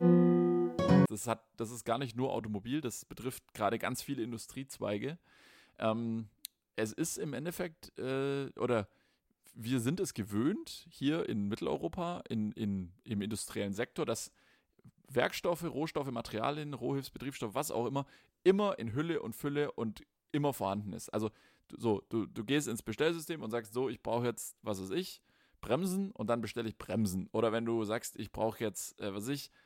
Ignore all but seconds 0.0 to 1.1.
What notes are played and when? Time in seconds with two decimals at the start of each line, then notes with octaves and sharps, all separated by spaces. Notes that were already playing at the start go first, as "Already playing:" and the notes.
Already playing: F3 B3
0.79 C#5
0.88 C#3 F#3 C#4 B4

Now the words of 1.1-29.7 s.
Das hat, das ist gar nicht nur Automobil, das betrifft gerade ganz viele Industriezweige. Ähm, es ist im Endeffekt, äh, oder wir sind es gewöhnt, hier in Mitteleuropa, in, in, im industriellen Sektor, dass Werkstoffe, Rohstoffe, Materialien, Rohhilfsbetriebsstoffe, was auch immer, immer in Hülle und Fülle und immer vorhanden ist. Also so, du, du gehst ins Bestellsystem und sagst so, ich brauche jetzt, was weiß ich, Bremsen und dann bestelle ich Bremsen. Oder wenn du sagst, ich brauche jetzt, äh, was weiß ich,